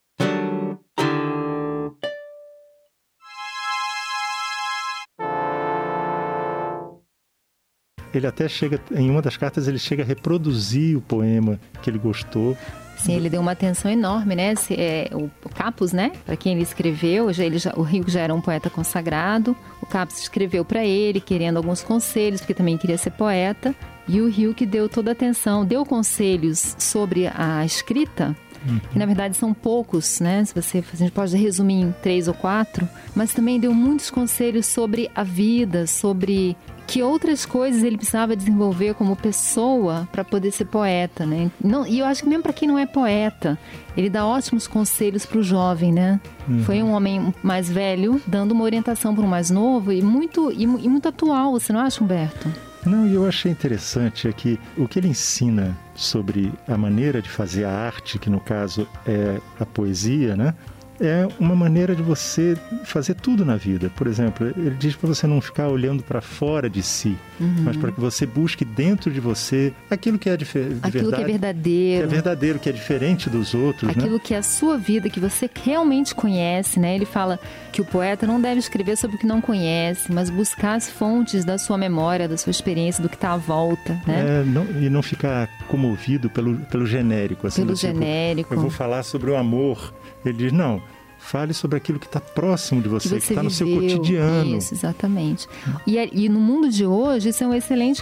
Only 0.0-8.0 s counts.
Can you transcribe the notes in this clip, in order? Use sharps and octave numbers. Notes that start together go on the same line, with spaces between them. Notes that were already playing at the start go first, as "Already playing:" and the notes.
D#3 F#3 G3 A3 D4
D2 D3 D#3 E4 G4 A#5
D5
G#5 C6 E6
A#1 F2 D3 E3 F3 A4